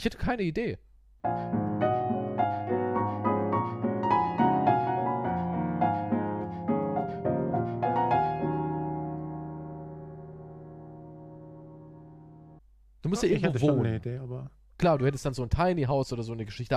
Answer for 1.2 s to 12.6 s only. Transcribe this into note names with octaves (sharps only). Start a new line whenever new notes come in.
A#1 F5 G#5
G#2 D#3 G#3
B2 D#5 F#5
G#3 C#4
G#2 F5 G#5
F#3 B3 F#4
G#2 A#5 C#6
F3 G#3 C#4 G#4 B5 D#6
A#2 A#5 C#6
G#3 C#4 F#4
A#5
F2 G#5 B5
C#3 G#3 D#4 F#4 F#5 A#5
B2 F5 G#5
F#5 A#5
A#3 C#4
G#5 B5
F2 F#5 A#5
D#3 A#3
G#2 F5 G#5
F3 G#3 D#4
F2
D#3 G#3 C#4 G#4
F1 F5
D#2 C#3 F3 A#3 D#5
A#2 F5
F3 B3 F4 F5 G#5
F#5 A#5
D#2 F5 G#5
D#3 F#3 C#4